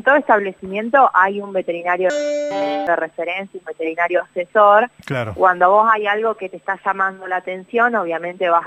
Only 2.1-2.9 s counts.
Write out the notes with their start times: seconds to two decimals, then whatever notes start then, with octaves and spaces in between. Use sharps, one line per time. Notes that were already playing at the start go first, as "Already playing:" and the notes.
Already playing: D4
2.51 G3
2.61 A3